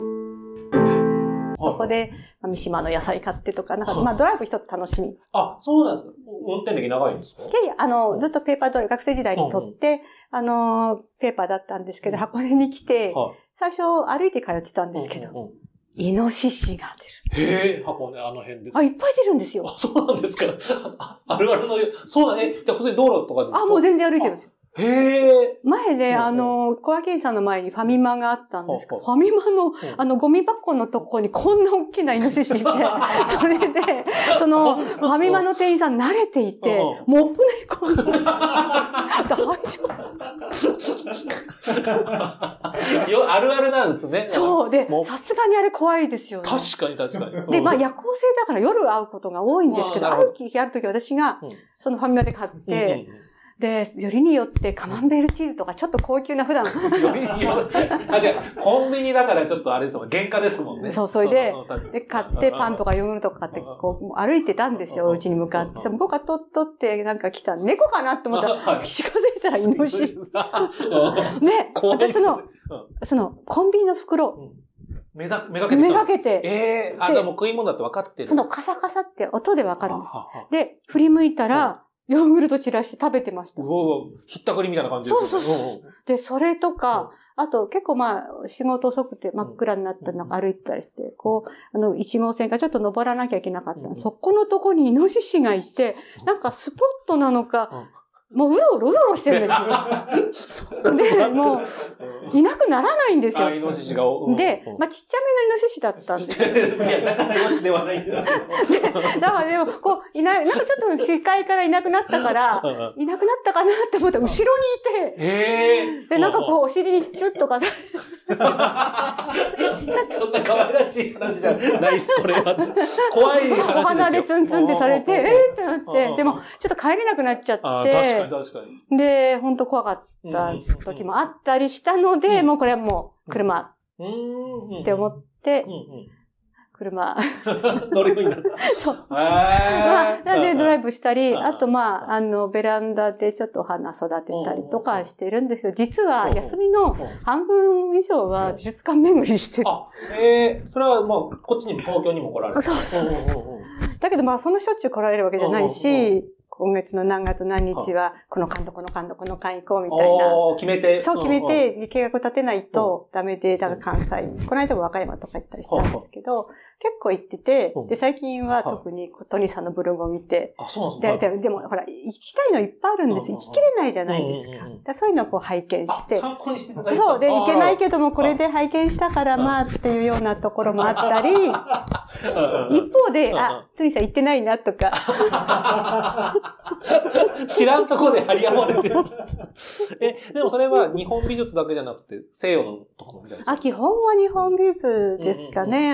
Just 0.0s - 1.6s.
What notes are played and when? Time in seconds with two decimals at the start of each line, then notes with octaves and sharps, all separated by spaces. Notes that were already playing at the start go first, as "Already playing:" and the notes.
Already playing: A3 E4
0.72 C3 E3 A3 C4 G4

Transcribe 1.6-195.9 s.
はいそこで、まあ三島の野菜買ってとか、なんか、はいまあ、ドライブ一つ楽しみ。いあ、そうなんですか。運転歴長いんですか？やいや、あうの、んずっとペーパードライブ、学生時代に撮って、あのー、ペーパーだったんですけど、うん。箱根に来て、はい。最初歩いて通ってたんですけど、うんうんうんイノシシが出る。へえ、箱根、あの辺で。あ、いっぱい出るんですよ。あ、そうなんですか。あ あるあるの、そうだね。じゃあ、普通に道路とかで。あ、もう全然歩いてるんですよ。へえ。前ね、あの、小涌園さんの前にファミマがあったんですけど、はファミマの、んあの、ゴミ箱のとこにこんな大きなイノシシいて、それで、その、ファミマの店員さん慣れていて、うモップでこんな、大丈夫よ、あるあるなんですね。そう。でさすがにあれ怖いですよね。確かに確かに。で、まあうん夜行性だから夜会うことが多いんですけど、ある日ある時私がうん、そのファミマで買って、で、よりによってカマンベールチーズとかちょっと高級な普段、あ、じゃあ、コンビニだからちょっとあれですもん。原価ですもんね。そうそれでうで、買ってパンとかヨーグルトとか買って、こう、歩いてたんですよ、うちに向かって。向こうからとっとってなんか来た猫かなって思ったら、 はい近づいたらイノシシ。うん。ね、私その、その、コンビニの袋、めだ、めがけてめがけて、ええあ、でもう食い物だって分かってる。そのカサカサって音でわかるんです。で、振り向いたら、ヨーグルト散らして食べてました。う。おうひったくりみたいな感じですそうそうそで、それとか、あと結構まあ、仕事遅くて真っ暗になったらなん。か歩いてたりして、こう、あの、一号線からちょっと登らなきゃいけなかった。うん。のそこのとこにイノシシがいて、なんかスポットなのか、もううろうろうろうろしてるんですよ。で、もう、いなくならないんですよあ、。イノシシが。うんでうん、まあ、ちっちゃめのイノシシだったんですよ。いや、だからイノシシではないんですけど。だからでも、こう、いない、なんかちょっと視界からいなくなったから、いなくなったかなって思ったら、後ろにいて、ええで、なんかこう、お尻にチュッとかさ、そんな可愛らしい話じゃないっす、これは。怖い話ですよ。お花でツンツンってされて、えーってなっうんて、でも、ちょっと帰れなくなっちゃあっー確かにて、確かに。で、本当怖かった時もあったりしたので、うんもうこれはもう、車。って思ってう、ん車、うん。乗るようになった。そう。ままあ、なんでドライブしたり、うんあとまあ、あの、ベランダでちょっとお花育てたりとかしてるんですよ。実は、休みの半分以上は美術館巡りしてる。あ、ええそれはもう、こっちにも東京にも来られる。そうそうそうだけどまあ、そんなしょっちゅう来られるわけじゃないし、今月の何月何日は、この館とこの館とこの館行こうみたいな。決めて。そう決めて、計画立てないとダメで、だから関西、この間も和歌山とか行ったりしたんですけど、結構行っててうん、で、最近は特にトニーさんのブログを見て、あ、そうなんですで、か。ででも、ほら、行きたいのいっぱいあるんです。うん行ききれないじゃないですか。だそういうのをこう拝見しあて。参考にしていそう。で、行けないけども、これで、で拝見したから、まあ、っていうようなところもあったり、一 一方で、あ、トニーさん行ってないなとか、知らんとこで張り合われてる。え、でもそれは日本美術だけじゃなくて、西洋のとこもみたいですかあ、基本は日本美術ですかね。